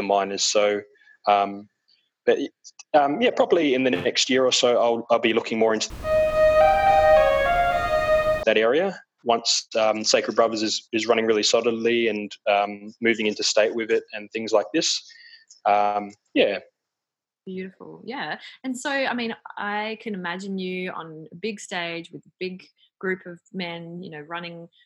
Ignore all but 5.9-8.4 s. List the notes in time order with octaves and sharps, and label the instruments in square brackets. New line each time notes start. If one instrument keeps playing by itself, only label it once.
[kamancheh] D#5
D#5
G5
D#5
C#5
F5
D#5